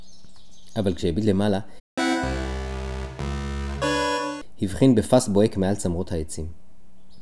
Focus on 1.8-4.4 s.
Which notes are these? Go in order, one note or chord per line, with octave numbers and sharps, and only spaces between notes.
C4 E4 F#5
C2
C#2
D4 B4 C#5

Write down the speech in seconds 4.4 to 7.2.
הבחין בפס בוהק מעל צמרות העצים.